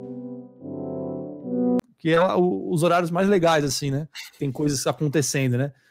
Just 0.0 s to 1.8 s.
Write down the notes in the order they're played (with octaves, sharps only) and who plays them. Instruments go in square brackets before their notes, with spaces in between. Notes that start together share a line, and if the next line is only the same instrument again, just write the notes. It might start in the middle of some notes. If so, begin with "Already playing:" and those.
Already playing: [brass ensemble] C3 G3 B3
G2 D3 F#3 C4 E4
C3 F#3 B3